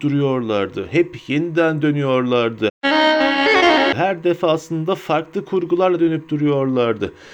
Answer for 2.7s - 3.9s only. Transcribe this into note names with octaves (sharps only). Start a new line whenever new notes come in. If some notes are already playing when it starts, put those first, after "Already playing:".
C#4
D#4
C#4
A4
F#4
F4
D#4
C#4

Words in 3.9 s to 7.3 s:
Her defasında farklı kurgularla dönüp duruyorlardı.